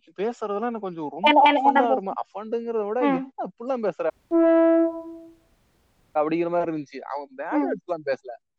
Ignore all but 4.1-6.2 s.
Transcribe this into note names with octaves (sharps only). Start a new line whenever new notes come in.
E4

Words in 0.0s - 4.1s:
பேசுறதெல்லாம் எனக்கு கொஞ்சம் ரொம்ப அஃபண்டுங்கிறத விட அப்படிலாம் பேசுற?